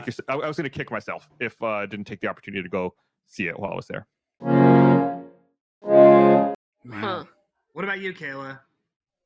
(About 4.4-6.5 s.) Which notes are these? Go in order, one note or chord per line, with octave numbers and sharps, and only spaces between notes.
F#2 C#3 F3 A#3 C#4
C#3 F3 G#3